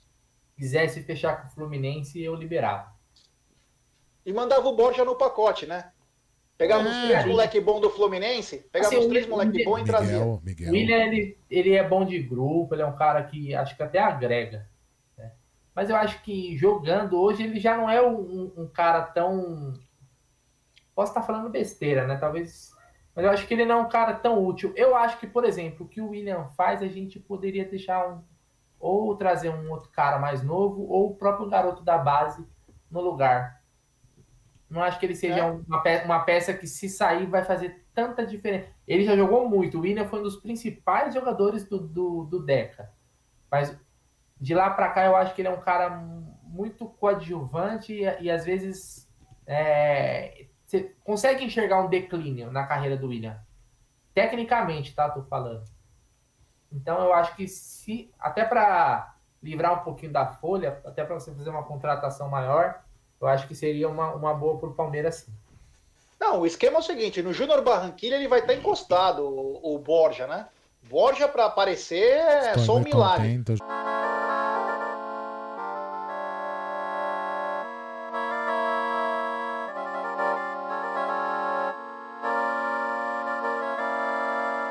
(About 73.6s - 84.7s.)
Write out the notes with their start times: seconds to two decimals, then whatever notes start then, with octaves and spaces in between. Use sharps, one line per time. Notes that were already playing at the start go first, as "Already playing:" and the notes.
Already playing: A3 C#4 F4
73.69 C#5 E5
73.85 C#5 E5
74.02 A#4 D5
74.21 A#4
74.28 A4 C#5
74.54 G4 A#4
74.67 A#4 D5
74.79 A#4 D5
75.56 G3 D4 F4 G4 A#4
75.75 A4
75.92 A4
76.08 C#5 E5
77.62 A#3 E4
78.13 C#5 E5
78.30 D5 F5
78.47 C#5 E5
79.67 G3 C#4 F4 D5
79.76 E5
79.85 D5
79.94 E5
80.03 A#4 D5
80.18 A#4 D5
80.36 D5 F5
80.69 A4 C#5
80.82 A#4 D5
80.95 C#5 E5
81.08 A4 C#5
81.72 A#3 C#4 F4
82.23 A#4 D5
83.26 A#4 D5
83.43 A#4 D5
83.61 C#5 E5
83.77 A#3 C#4 E4 D5 F5